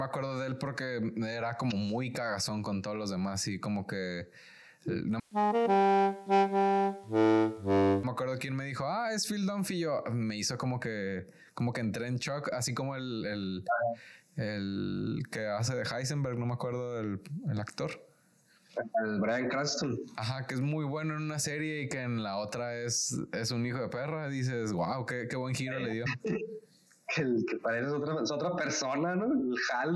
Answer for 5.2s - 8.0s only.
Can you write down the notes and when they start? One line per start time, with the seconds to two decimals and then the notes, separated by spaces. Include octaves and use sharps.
5.34 G#3
5.53 A#3
5.67 G3
6.29 G3
6.49 G3
7.06 A2
7.59 G2